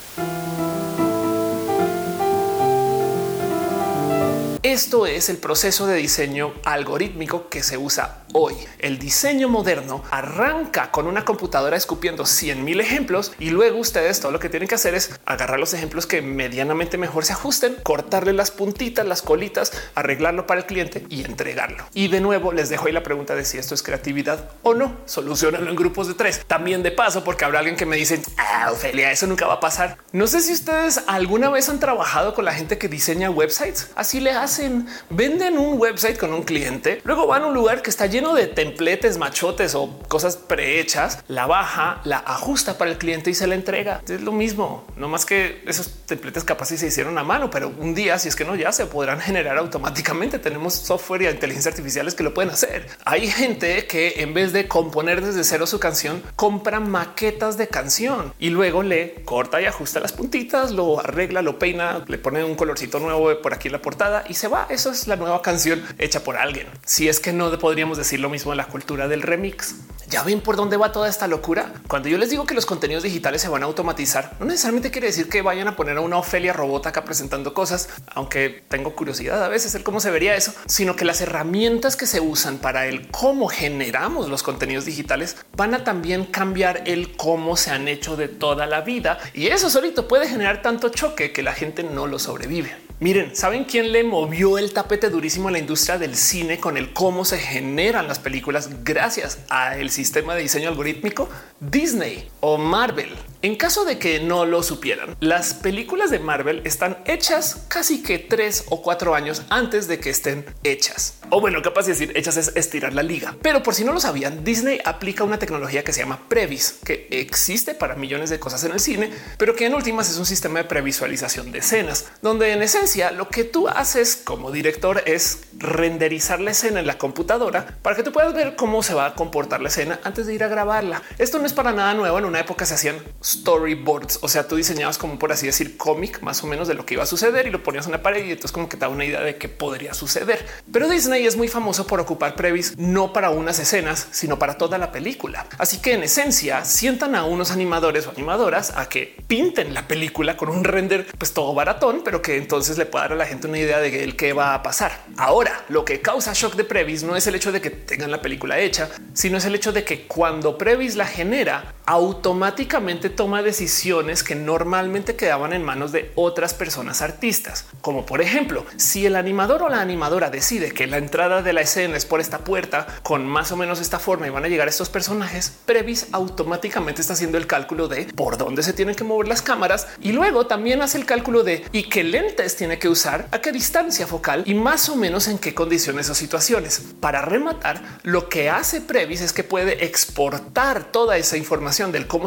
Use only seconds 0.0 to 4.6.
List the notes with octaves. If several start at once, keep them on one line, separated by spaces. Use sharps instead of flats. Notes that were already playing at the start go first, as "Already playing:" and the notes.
E3 F4
E3
E4
G3
A2 E4
A3 E4
A3
G4
F3 F4
F3
G4
A2
C3 G4
A3
F4
F3
G3 F4
E4
F4
G3
G4
D3
E5
A#2 D5